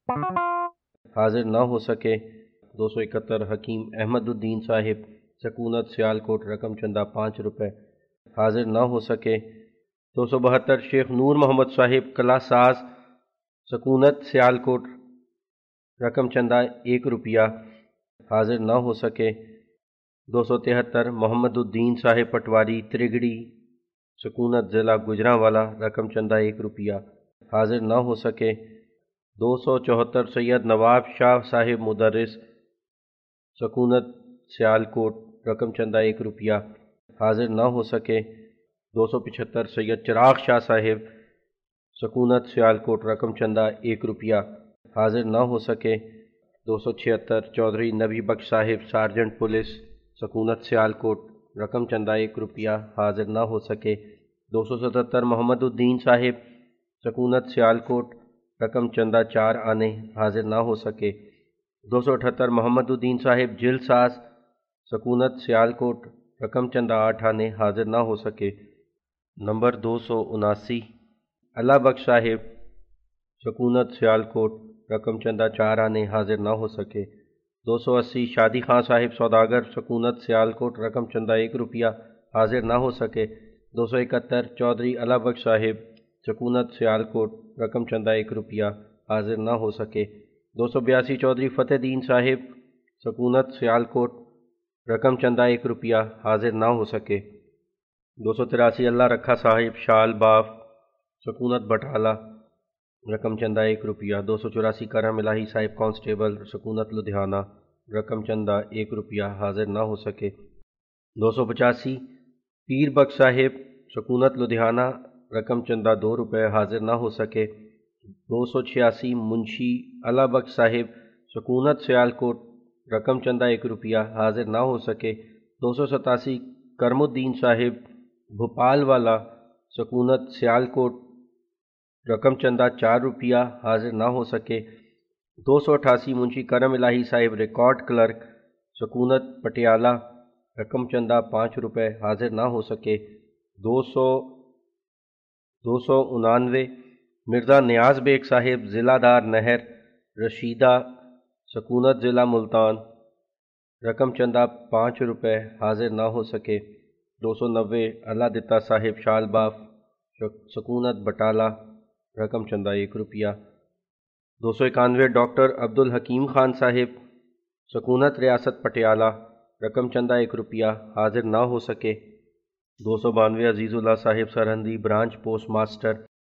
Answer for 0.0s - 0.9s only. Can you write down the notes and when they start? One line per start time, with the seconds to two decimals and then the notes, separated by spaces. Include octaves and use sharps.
0.09 B3
0.16 D3
0.23 F#4
0.29 F#3
0.36 F4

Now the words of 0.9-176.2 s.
حاضر نہ ہو سکے، دو سو اکہتر حکیم احمد الدین صاحب، سکونت سیالکوٹ، رقم چندہ پانچ روپے، حاضر نہ ہو سکے، دو سو بہتر شیخ نور محمد صاحب، کلا ساز، سکونت سیالکوٹ، رقم چندہ ایک روپیہ، حاضر نہ ہو سکے، دو سو تہتر محمد الدین صاحب پٹواری ترگڑی سکونت ضلع گجرا والا رقم چندہ ایک روپیہ حاضر نہ ہو سکے۔ دو سو چوہتر سید نواب شاہ صاحب مدرس سکونت سیال کوٹ رقم چندہ ایک روپیہ حاضر نہ ہو سکے۔ دو سو پچہتر سید چراغ شاہ صاحب سکونت سیال کوٹ رقم چندہ ایک روپیہ حاضر نہ ہو سکے۔ دو سو چھہتر چودھری نبی بخش صاحب سارجنٹ پولیس سکونت سیال کوٹ رقم چندہ ایک روپیہ حاضر نہ ہو سکے۔ دو سو ستتر محمد الدین صاحب، سکونت سیال کوٹ رقم چندہ چار آنے حاضر نہ ہو سکے۔ دو سو اٹھتر محمد الدین صاحب، جل ساز، سکونت سیال کوٹ رقم چندہ آٹھ آنے حاضر نہ ہو سکے۔ نمبر دو سو اناسی، اللہ بخش صاحب، سکونت سیال کوٹ رقم چندہ چار آنے حاضر نہ ہو سکے۔ دو سو اسی شادی خان صاحب سوداگر سکونت سیال کوٹ رقم چندہ ایک روپیہ حاضر نہ ہو سکے۔ دو سو اکہتر چودھری اللہ بخش صاحب سکونت سیال کوٹ رقم چندہ ایک روپیہ حاضر نہ ہو سکے۔ دو سو بیاسی چودھری فتح دین صاحب سکونت سیال کوٹ رقم چندہ ایک روپیہ حاضر نہ ہو سکے۔ دو سو تراسی اللہ رکھا صاحب شال باف سکونت بٹالہ رقم چندہ ایک روپیہ دو سو چوراسی کرم الہی صاحب کانسٹیبل سکونت لدھیانہ۔ رقم چندہ ایک روپیہ حاضر نہ ہو سکے۔ دو سو پچاسی۔ پیر بخش صاحب سکونت لدھیانہ۔ رقم چندہ دو روپے حاضر نہ ہو سکے۔ دو سو چھیاسی۔ منشی اللہ بخش صاحب سکونت سیال کوٹ رقم چندہ ایک روپیہ حاضر نہ ہو سکے۔ دو سو ستاسی۔ کرم الدین صاحب بھوپال والا سکونت سیال کوٹ رقم چندہ چار روپیہ حاضر نہ ہو سکے۔ دو سو اٹھاسی منشی کرم الہی صاحب ریکارڈ کلرک، سکونت پٹیالہ، رقم چندہ پانچ روپے حاضر نہ ہو سکے۔ دو سو دو سو انانوے، مرزا نیاز بیگ صاحب، ضلع دار نہر، رشیدہ، سکونت ضلع ملتان۔ رقم چندہ پانچ روپے حاضر نہ ہو سکے۔ دو سو نوے، اللہ دتا صاحب شال باف، سکونت بٹالہ۔ رقم چندہ ایک روپیہ۔ دو سو اکانوے ڈاکٹر عبد الحکیم خان صاحب، سکونت ریاست پٹیالہ، رقم چندہ ایک روپیہ حاضر نہ ہو سکے۔ دو سو بانوے عزیز اللہ صاحب سرحندی برانچ پوسٹ ماسٹر،